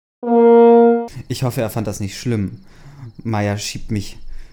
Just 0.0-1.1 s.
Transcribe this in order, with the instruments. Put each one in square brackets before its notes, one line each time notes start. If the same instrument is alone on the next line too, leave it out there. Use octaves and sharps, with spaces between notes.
[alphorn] A#3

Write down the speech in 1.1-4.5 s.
Ich hoffe, er fand das nicht schlimm. Maya schiebt mich